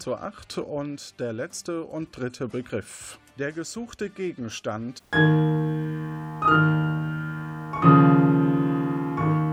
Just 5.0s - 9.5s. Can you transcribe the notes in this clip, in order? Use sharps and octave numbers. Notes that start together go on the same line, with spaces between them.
D#2 D#3 G#6
D#6
D#2 D#3 F6
C#6
D#2 C#3 F3 D#6
D#2 D#3 C#6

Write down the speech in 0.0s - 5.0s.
zu 8 und der letzte und dritte Begriff. Der gesuchte Gegenstand